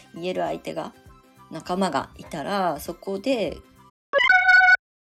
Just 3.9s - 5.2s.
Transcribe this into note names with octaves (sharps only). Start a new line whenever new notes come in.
C#5
B5
C6
F#5